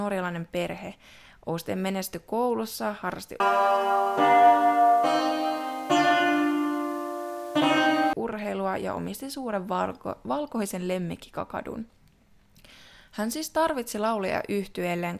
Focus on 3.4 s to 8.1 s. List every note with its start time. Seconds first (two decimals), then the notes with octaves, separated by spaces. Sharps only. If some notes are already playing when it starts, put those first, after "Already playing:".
Already playing: G3 A#3
4.17 A#3 D4
5.03 C4 D#4
5.90 D4 F4
7.55 D4
7.62 C4 D#4